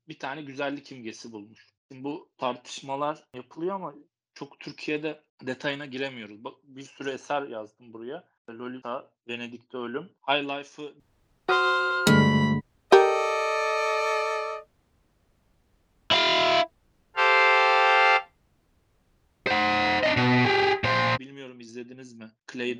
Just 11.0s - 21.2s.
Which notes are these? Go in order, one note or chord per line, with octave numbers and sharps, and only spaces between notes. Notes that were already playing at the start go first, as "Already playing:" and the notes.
F#4 C5 D#6 F6
D2 G2 D3 G#3 B5
G4 A4 A#4 D5 D#5
E4 F5
G4 A4 C5 F5
C5 F#5
D4 D#5
B2
G4 G#4
A#2 C5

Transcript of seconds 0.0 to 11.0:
bir tane güzellik imgesi bulmuş. Şimdi bu tartışmalar yapılıyor ama çok Türkiye'de detayına giremiyoruz. Bak, bir sürü eser yazdım buraya. Lolita, Venedik'te Ölüm. High Life'ı